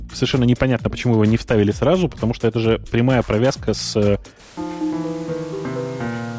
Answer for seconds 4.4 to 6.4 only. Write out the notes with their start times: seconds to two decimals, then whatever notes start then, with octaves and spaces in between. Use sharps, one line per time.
4.57 F3 D#4
4.81 D#4
4.92 E3
5.04 B4
5.28 D#3 B4
5.53 G4
5.65 C3
5.76 B4
6.00 A#2 F5